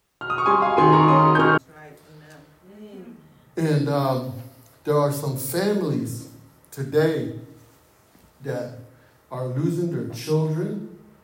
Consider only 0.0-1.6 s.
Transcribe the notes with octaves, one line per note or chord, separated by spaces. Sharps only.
F6
D#6
C#6
G3 G#5 C6
F5 G#5
D#3 G#5 C6
A#5 C#6
C#4 C6 D#6
G6
D#3 C#6 F6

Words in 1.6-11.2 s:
Right. And um, there are some families today that are losing their children